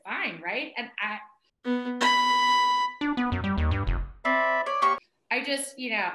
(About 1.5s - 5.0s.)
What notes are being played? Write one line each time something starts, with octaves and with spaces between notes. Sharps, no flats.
B3
B5
D4
B3
F#2
G3
D#2
G2
F1
C4 D5 E5 B5
C#5 D5
A#3 G4 C#6